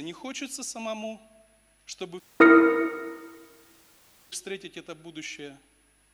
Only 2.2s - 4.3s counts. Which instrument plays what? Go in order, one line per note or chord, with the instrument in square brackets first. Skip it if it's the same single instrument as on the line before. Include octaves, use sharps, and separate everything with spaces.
[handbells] E4 A#4 D#6 F6 A#6 C#7